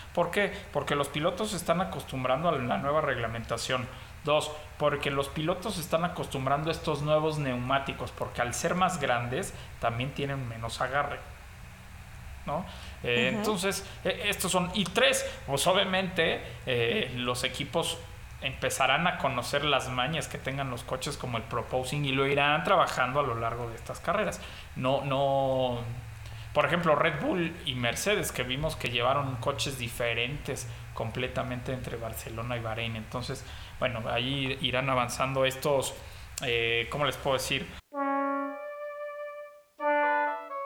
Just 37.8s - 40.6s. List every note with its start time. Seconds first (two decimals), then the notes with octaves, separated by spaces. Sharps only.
37.94 C#4 D5
39.80 D4 D5
40.03 B4
40.27 E5
40.50 C#5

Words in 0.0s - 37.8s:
¿Por qué? Porque los pilotos se están acostumbrando a la nueva reglamentación. Dos, porque los pilotos están acostumbrando a estos nuevos neumáticos, porque al ser más grandes también tienen menos agarre. ¿no? Eh, Entonces, eh, estos son. Y tres, pues obviamente eh, los equipos empezarán a conocer las mañas que tengan los coches como el proposing y lo irán trabajando a lo largo de estas carreras. No, no. Por ejemplo, Red Bull y Mercedes, que vimos que llevaron coches diferentes completamente entre Barcelona y Bahrein. Entonces, bueno, ahí irán avanzando estos, eh, ¿cómo les puedo decir?